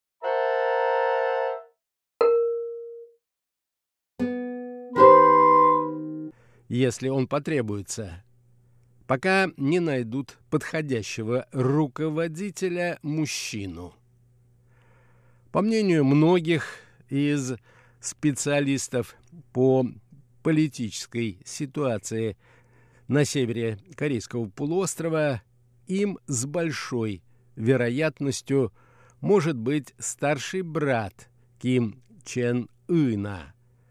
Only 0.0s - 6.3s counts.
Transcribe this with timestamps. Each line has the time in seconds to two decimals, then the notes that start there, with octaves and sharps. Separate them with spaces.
0.23 A#4 C5 E5 F#5 A5 A#5
2.21 A#4
4.19 B3
4.96 D#3 G4 B4 C5 C6